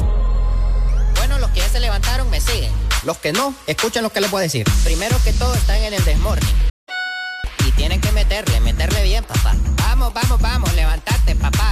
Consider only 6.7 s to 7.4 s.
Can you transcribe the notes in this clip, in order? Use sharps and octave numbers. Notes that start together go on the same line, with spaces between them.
F#5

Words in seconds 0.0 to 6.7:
Bueno, los que ya se levantaron me siguen. Los que no, escuchen lo que les voy a decir. Primero que todo están en el desmorning.